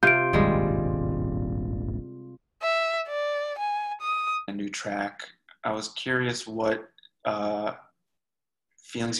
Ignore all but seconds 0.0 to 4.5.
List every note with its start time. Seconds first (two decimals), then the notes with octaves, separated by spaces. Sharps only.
0.03 C3 F4 G6 D7
0.33 D#1 G#1 G2 G3 G#3
2.62 E5
3.08 D5
3.58 G#5
4.01 D#6